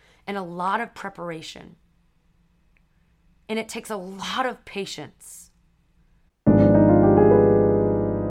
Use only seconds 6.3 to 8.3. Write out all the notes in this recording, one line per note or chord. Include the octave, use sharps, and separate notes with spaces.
G#1 G#2 F3 G#3 B3 D4
D4
D#4
F4
G4
G#4
B4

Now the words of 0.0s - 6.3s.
and a lot of preparation. And it takes a lot of patience.